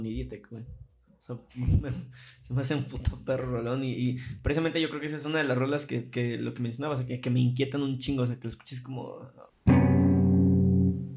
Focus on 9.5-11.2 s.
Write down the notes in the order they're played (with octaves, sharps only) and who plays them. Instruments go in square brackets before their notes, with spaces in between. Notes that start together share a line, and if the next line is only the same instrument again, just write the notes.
[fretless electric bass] F#2 C3 B3 C#4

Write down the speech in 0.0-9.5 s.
Idiotech, güey. Sea, se me hace un puto perro rolón. Y, y precisamente yo creo que esa es una de las rolas que, que lo que mencionabas, o sea, que, que me inquietan un chingo. O sea, que lo escuches como.